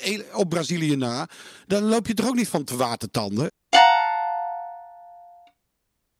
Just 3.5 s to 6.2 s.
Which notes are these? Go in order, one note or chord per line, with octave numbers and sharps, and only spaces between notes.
F5 F#5 A5 A#5